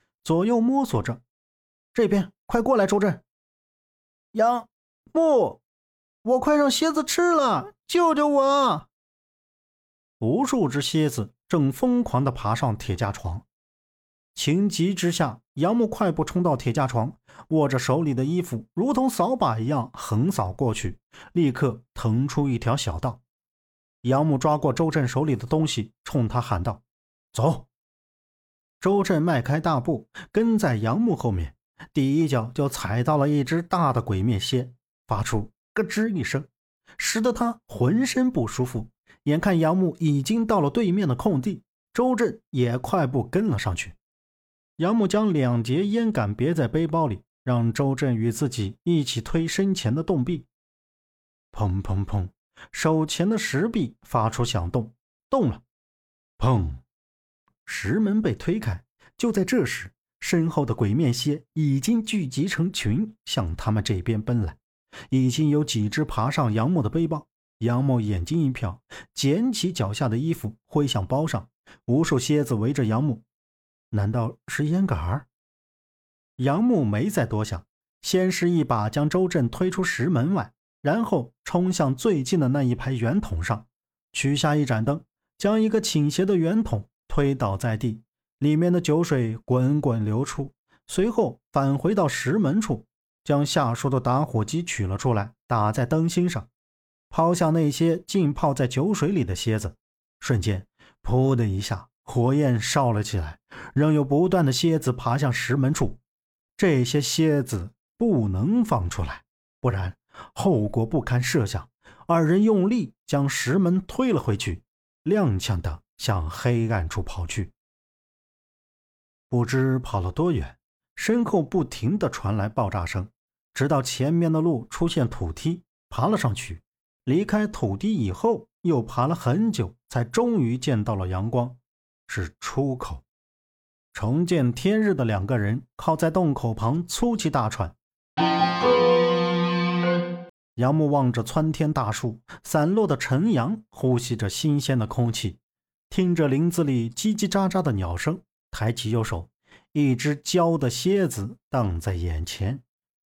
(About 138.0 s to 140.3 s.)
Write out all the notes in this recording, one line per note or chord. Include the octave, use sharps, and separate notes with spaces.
F3 C#4 E4 D#5
G5
F#3 B3 G#4 B4 C#6
C5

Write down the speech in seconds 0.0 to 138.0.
左右摸索着：“这边，快过来，周震！”杨木，我快让蝎子吃了，救救我！无数只蝎子正疯狂地爬上铁架床，情急之下，杨木快步冲到铁架床，握着手里的衣服，如同扫把一样横扫过去，立刻腾出一条小道。杨木抓过周震手里的东西，冲他喊道：“走！”周震迈开大步，跟在杨木后面，第一脚就踩到了一只大的鬼面蝎，发出咯吱一声，使得他浑身不舒服。眼看杨木已经到了对面的空地，周震也快步跟了上去。杨木将两节烟杆别在背包里，让周震与自己一起推身前的洞壁。砰砰砰，手前的石壁发出响动，动了。砰，石门被推开。就在这时，身后的鬼面蝎已经聚集成群，向他们这边奔来。已经有几只爬上杨木的背包。杨木眼睛一瞟，捡起脚下的衣服挥向包上，无数蝎子围着杨木。难道是烟杆儿？杨木没再多想，先是一把将周震推出石门外，然后冲向最近的那一排圆筒上，取下一盏灯，将一个倾斜的圆筒推倒在地，里面的酒水滚滚流出。随后返回到石门处，将下属的打火机取了出来，打在灯芯上。抛向那些浸泡在酒水里的蝎子，瞬间，噗的一下，火焰烧了起来。仍有不断的蝎子爬向石门处，这些蝎子不能放出来，不然后果不堪设想。二人用力将石门推了回去，踉跄的向黑暗处跑去。不知跑了多远，身后不停的传来爆炸声，直到前面的路出现土梯，爬了上去。离开土地以后，又爬了很久，才终于见到了阳光，是出口。重见天日的两个人靠在洞口旁粗气大喘。